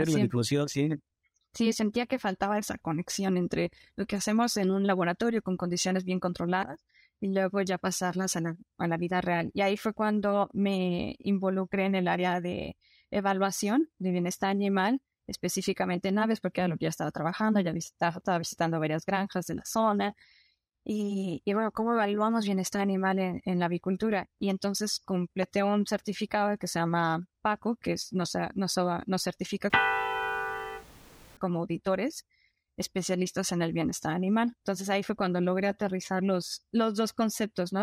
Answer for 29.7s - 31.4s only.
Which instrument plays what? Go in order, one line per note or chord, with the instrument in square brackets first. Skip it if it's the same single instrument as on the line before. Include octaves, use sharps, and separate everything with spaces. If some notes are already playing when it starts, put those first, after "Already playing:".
[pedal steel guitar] G4 A4 B4